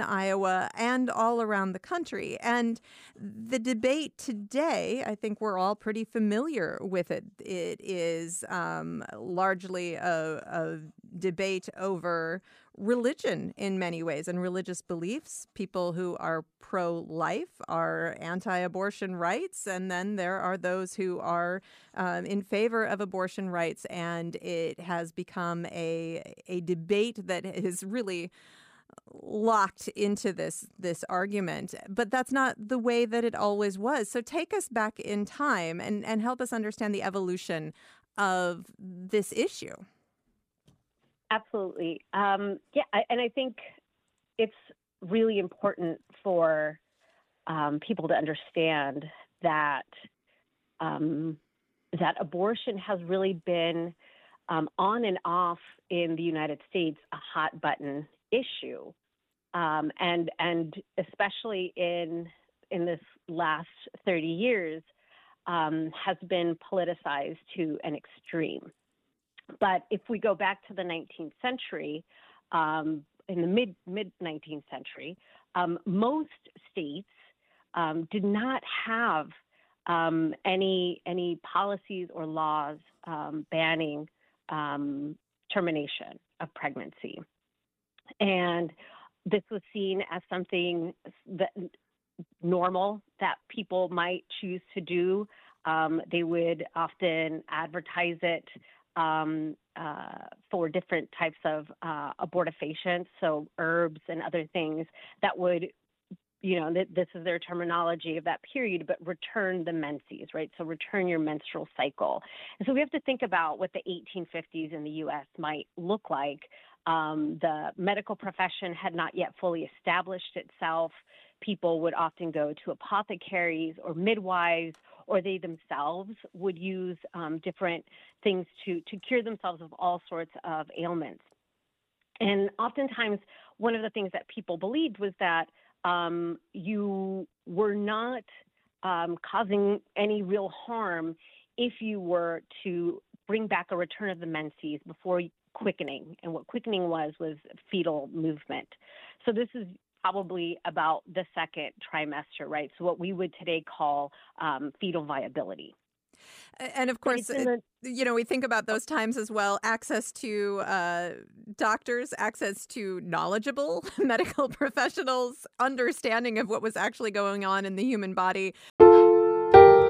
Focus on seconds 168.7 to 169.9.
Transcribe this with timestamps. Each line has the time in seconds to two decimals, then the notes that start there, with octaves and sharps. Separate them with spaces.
168.80 F4 A4
169.54 G4 A#4